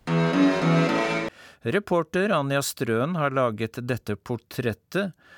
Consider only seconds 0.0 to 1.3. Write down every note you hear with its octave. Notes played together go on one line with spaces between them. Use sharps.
E2
F#2
E2
A2